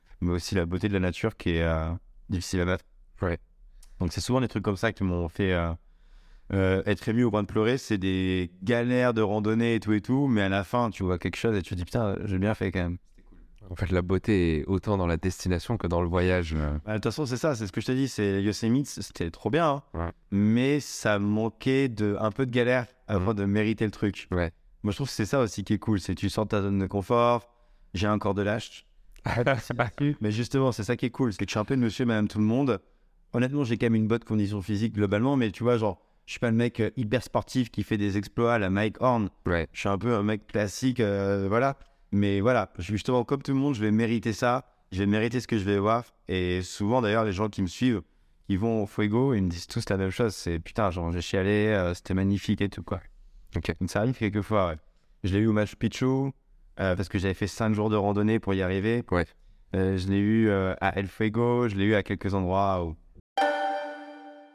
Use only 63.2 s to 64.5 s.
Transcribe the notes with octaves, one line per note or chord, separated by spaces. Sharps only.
D4 G5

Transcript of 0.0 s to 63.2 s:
mais aussi la beauté de la nature qui est euh, difficile à battre. Ouais. Donc c'est souvent des trucs comme ça qui m'ont fait euh, euh, être ému au point de pleurer. C'est des galères de randonnée et tout et tout, mais à la fin, tu vois quelque chose et tu te dis putain, j'ai bien fait quand même. En fait, la beauté est autant dans la destination que dans le voyage. euh. Bah, De toute façon, c'est ça, c'est ce que je te dis. C'est Yosemite, c'était trop bien, hein. Ouais. mais ça manquait de un peu de galère avant de mériter le truc. Ouais. Moi, je trouve que c'est ça aussi qui est cool, c'est tu sors de ta zone de confort. J'ai un corps de lâche, mais justement, c'est ça qui est cool, c'est que je suis un peu le monsieur, madame, tout le monde. Honnêtement, j'ai quand même une bonne condition physique globalement, mais tu vois, genre, je suis pas le mec euh, hyper sportif qui fait des exploits à la Mike Horn. Ouais. Je suis un peu un mec classique, euh, voilà. Mais voilà, justement comme tout le monde, je vais mériter ça, je vais mériter ce que je vais voir. Et souvent, d'ailleurs, les gens qui me suivent, qui vont au Fuego, ils me disent tous la même chose. C'est putain, genre, j'ai chialé, euh, c'était magnifique et tout, quoi. Ok. Donc ça arrive quelquefois, ouais. Je l'ai eu au Machu Picchu, euh, parce que j'avais fait 5 jours de randonnée pour y arriver. Ouais. Euh, je l'ai eu euh, à El Fuego, je l'ai eu à quelques endroits où...